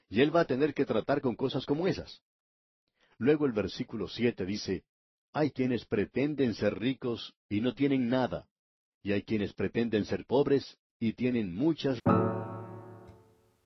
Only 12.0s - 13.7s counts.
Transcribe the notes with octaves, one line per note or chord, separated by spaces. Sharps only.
G#1 A2 F#3 A3 D#6 E6